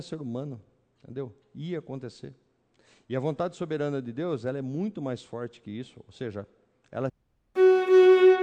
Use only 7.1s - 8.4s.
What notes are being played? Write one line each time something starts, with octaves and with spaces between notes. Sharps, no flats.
F#4
F#4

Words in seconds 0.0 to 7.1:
ser humano, entendeu? Ia acontecer. E a vontade soberana de Deus, ela é muito mais forte que isso, ou seja, ela